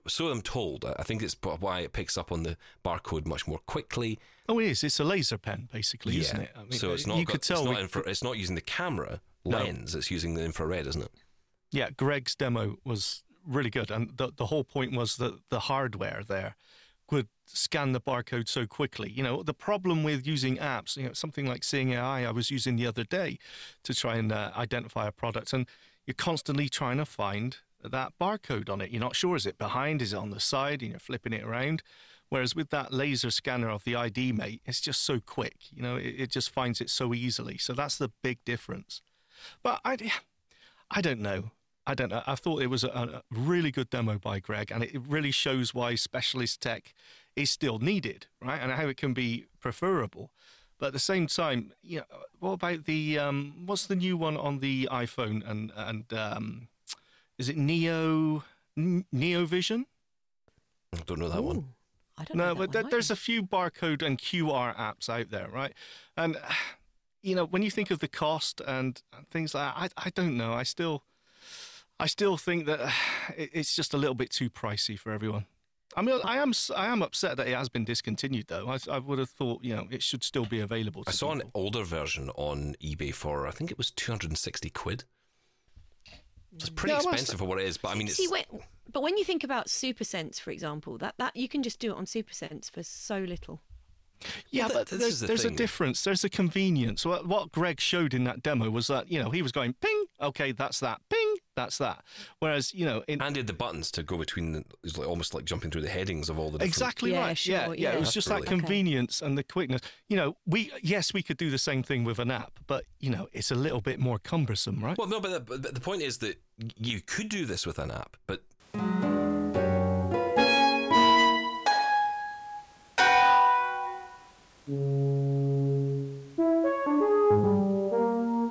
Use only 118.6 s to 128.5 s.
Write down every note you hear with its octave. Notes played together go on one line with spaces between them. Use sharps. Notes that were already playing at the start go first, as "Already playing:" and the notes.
F#3 G#3
E2 G#3 D4
F#2 G4 C#5
F4 B4
A#3 C#4 G#4 G#5
A#3 E4 B5
G#5
F#4 B4 G5
C#3
E4
C#5
D4
G#4
G#2
G3
A#3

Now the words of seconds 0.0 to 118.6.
So I'm told. I think it's why it picks up on the barcode much more quickly. Oh, it is. It's a laser pen, basically, isn't it? I mean, so it's not. You got- could tell. It's not, infra- it's not using the camera No. lens. It's using the infrared, isn't it? yeah, Greg's demo was really good, and the the whole point was that the hardware there would scan the barcode so quickly. You know, the problem with using apps, you know, something like Seeing AI, I was using the other day to try and uh, identify a product, and you're constantly trying to find that barcode on it. You're not sure is it behind, is it on the side, and you're flipping it around. Whereas with that laser scanner of the ID mate, it's just so quick. You know, it, it just finds it so easily. So that's the big difference. But I, I don't know. I don't know. I thought it was a, a really good demo by Greg, and it really shows why specialist tech is still needed, right? And how it can be preferable. But at the same time, you know, what about the um, what's the new one on the iPhone and and um, is it Neo N- Neo Vision? I don't know that one. I don't know. No, that but one there, either. there's a few barcode and QR apps out there, right? And you know, when you think of the cost and and things like that, I I don't know. I still I still think that it's just a little bit too pricey for everyone. I mean, I am s- I am upset that it has been discontinued, though. I, I would have thought, you know, it should still be available. To I saw an older version on eBay for I think it was 260 quid. It's mm. pretty Yeah, expensive for what it is, but I mean, it's See, when, but when you think about SuperSense, for example, that, that you can just do it on SuperSense for so little. Yeah, Well, but th- there's, the there's a difference. There's a convenience. What, what Greg showed in that demo was that you know he was going ping, okay, that's that, ping, that's that. Whereas you know in and did the buttons to go between. The, was like almost like jumping through the headings of all the different Exactly Yeah, right. sure, yeah, yeah, yeah. It was That's just that brilliant. Okay. convenience and the quickness. You know, we yes, we could do the same thing with an app, but you know, it's a little bit more cumbersome, right? Well, no, but the, but the point is that you could do this with an app, but